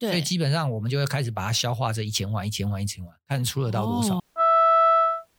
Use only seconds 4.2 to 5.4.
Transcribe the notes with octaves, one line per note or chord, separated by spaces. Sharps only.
E5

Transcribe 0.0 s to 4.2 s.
对，所以基本上我们就会开始把它消化这一千万、一千万、一千万，看出得到多少。